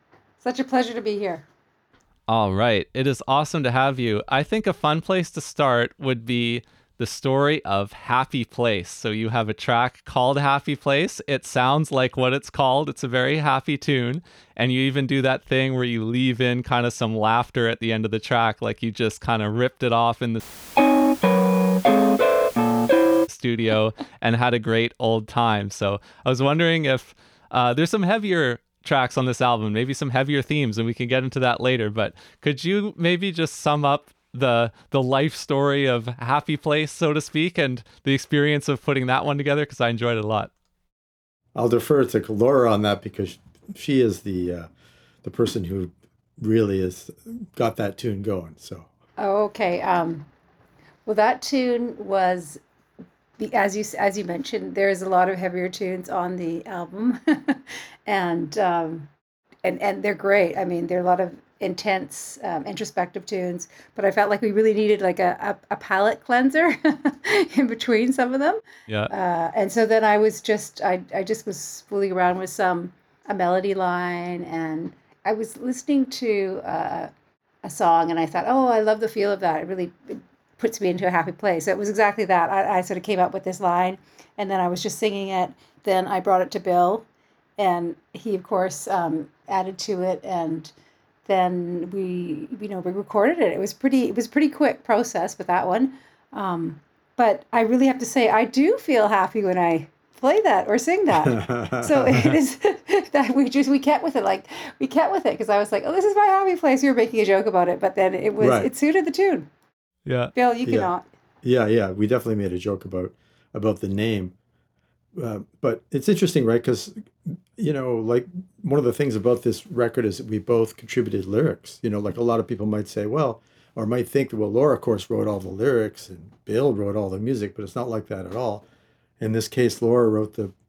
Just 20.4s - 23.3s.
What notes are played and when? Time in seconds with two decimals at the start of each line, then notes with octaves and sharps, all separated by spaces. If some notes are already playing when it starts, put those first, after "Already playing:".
20.77 C4 D#4 C#5 G#5
21.23 F#3 A#4 B4 C#5
21.85 G#3 C4 G#4 A4 C#5 F5
22.19 A4 B4 C5 D5 E5
22.56 A#2 A4
22.89 E4 C5 C#5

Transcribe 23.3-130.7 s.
studio and had a great old time. So I was wondering if uh, there's some heavier tracks on this album, maybe some heavier themes, and we can get into that later. But could you maybe just sum up the the life story of Happy Place, so to speak, and the experience of putting that one together because I enjoyed it a lot. I'll defer to Laura on that because she is the uh, the person who really has got that tune going. So okay. Um, well, that tune was the as you as you mentioned. There's a lot of heavier tunes on the album, and um, and and they're great. I mean, there are a lot of intense um, introspective tunes but i felt like we really needed like a, a, a palate cleanser in between some of them yeah uh, and so then i was just I, I just was fooling around with some a melody line and i was listening to uh, a song and i thought oh i love the feel of that it really it puts me into a happy place. So it was exactly that. I, I sort of came up with this line, and then I was just singing it. Then I brought it to Bill, and he of course um, added to it, and then we you know we recorded it. It was pretty it was pretty quick process with that one. Um, but I really have to say I do feel happy when I play that or sing that. so it is that we just we kept with it like we kept with it because I was like, oh, this is my happy place. You were making a joke about it, but then it was Right. it suited the tune. Yeah. Bill, you Yeah. cannot. Yeah, yeah, we definitely made a joke about about the name, uh, but it's interesting, right? Because you know, like one of the things about this record is that we both contributed lyrics. You know, like a lot of people might say, well, or might think that well, Laura, of course, wrote all the lyrics and Bill wrote all the music, but it's not like that at all. In this case, Laura wrote the